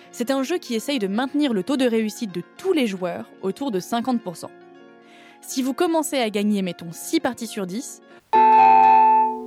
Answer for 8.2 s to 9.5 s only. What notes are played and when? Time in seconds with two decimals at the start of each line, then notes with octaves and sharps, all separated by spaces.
8.33 B3 F#4 A4 A5
8.52 A5
8.58 G5
8.83 A5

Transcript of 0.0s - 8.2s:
c'est un jeu qui essaye de maintenir le taux de réussite de tous les joueurs autour de 50%. Si vous commencez à gagner, mettons, 6 parties sur 10,